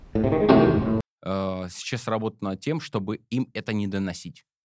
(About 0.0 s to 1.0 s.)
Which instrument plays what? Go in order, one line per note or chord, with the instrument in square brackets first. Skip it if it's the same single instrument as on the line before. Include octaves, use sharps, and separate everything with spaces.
[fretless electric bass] A2
C3
D#3
G#3
[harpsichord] C2 C3 E3 A3 C4 [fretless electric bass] F#3
[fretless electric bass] D#3
E2
G#2
A2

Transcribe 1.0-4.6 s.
э, сейчас работаю над тем, чтобы им это не доносить.